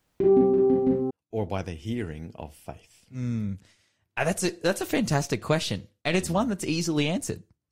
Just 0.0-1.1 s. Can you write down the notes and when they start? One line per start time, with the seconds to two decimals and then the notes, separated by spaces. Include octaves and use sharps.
0.20 G4
0.37 C4
0.54 G4
0.70 C4
0.87 C4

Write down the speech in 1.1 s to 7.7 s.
or by the hearing of faith? Uh, that's a that's a fantastic question, and it's one that's easily answered.